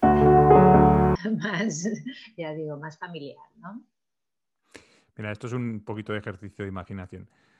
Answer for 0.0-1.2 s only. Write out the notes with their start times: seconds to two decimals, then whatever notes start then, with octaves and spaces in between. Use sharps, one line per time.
0.03 D2 F#4
0.21 D3
0.26 F#4
0.38 D3
0.50 F#3 G#4
0.74 D2